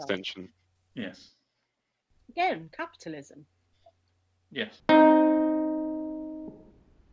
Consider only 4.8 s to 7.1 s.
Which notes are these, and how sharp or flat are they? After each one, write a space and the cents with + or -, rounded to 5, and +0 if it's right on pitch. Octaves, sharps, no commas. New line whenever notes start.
C4 +5 D#4 +0